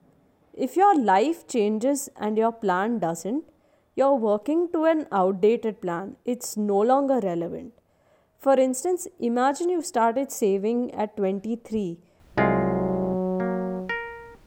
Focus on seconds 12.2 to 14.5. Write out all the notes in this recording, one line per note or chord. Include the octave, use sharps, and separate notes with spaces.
C2 F#3 G#3 F4
A#3
A#4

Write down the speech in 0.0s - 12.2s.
If your life changes and your plan doesn't, you're working to an outdated plan. It's no longer relevant. For instance, imagine you started saving at 23